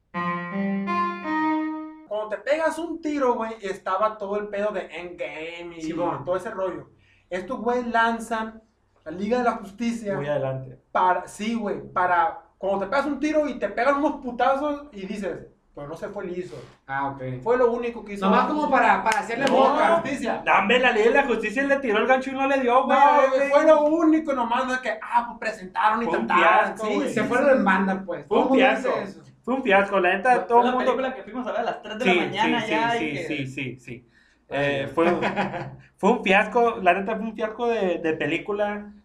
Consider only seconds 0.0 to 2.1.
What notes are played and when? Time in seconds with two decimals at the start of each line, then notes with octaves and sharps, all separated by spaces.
0.14 F3
0.52 G3
0.87 F4
1.24 D#4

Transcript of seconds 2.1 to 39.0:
Cuando te pegas un tiro, güey, estaba todo el pedo de Endgame y Simón. todo ese rollo. Estos güeyes lanzan la Liga de la Justicia Muy adelante. para, sí, güey, para cuando te pegas un tiro y te pegan unos putazos y dices, pero no se fue liso. Ah, ok. Fue lo único que hizo. Nomás como para, para hacerle No, boca. justicia. No, hombre, la ley de la justicia le tiró el gancho y no le dio, güey. No, fue lo único nomás de que, ah, pues presentaron y Fue fiasco, Sí. Se fueron en banda, pues. Fue un fiasco. Fue un fiasco, la neta, Fue todo el la mundo... película que fuimos a ver a las 3 de Sí, la mañana sí, ya. sí, y que- sí, sí, sí. Eh, fue, un- fue un fiasco, la neta fue un fiasco de, de película.